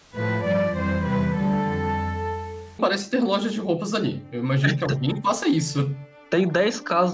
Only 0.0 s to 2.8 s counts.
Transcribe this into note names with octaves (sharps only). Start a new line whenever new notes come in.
A2 F3 B4
G2 F3 D5
F2 E3 G3 C5
E2 C3 G3 B4
D2 D3 G3 A4
F2